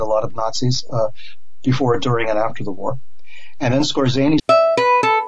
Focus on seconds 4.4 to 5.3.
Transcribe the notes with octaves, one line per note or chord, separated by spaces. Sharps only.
E5
B4
A4